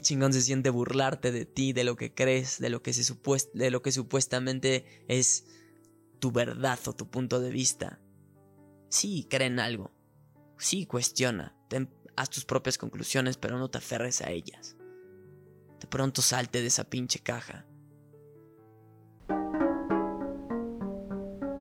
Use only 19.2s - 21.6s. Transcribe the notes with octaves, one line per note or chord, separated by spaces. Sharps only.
G3 D#4 G4
D#4
C#4 E4
G3 E4 G#4
C#4
A#3
G3
G3
C#4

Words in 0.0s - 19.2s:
chingón se siente burlarte de ti, de lo que crees, de lo que, se de lo que supuestamente es tu verdad o tu punto de vista. Sí, cree en algo. Sí, cuestiona. haz tus propias conclusiones, pero no te aferres a ellas. De pronto salte de esa pinche caja.